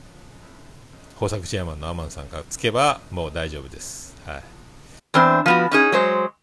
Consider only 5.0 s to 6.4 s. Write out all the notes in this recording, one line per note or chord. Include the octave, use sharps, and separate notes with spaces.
E2 E3 C4 D4 C5
F3 B3 F#4
C#4 D#4 G#4
F#3 G#3 C5